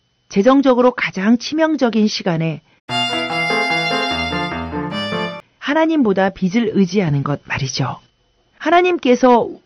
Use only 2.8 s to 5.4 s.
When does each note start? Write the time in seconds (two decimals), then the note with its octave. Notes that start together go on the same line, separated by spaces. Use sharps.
2.89 B2 F5
3.09 B3 E4
3.30 E3 F5
3.50 A3 C4 G#4
3.70 E3
3.90 A3 C4 G#4
4.11 E2
4.31 D3 F3
4.51 E2
4.72 D3 F3
4.92 G#2 D5
5.12 F3 A3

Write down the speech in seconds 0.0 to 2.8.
재정적으로 가장 치명적인 시간에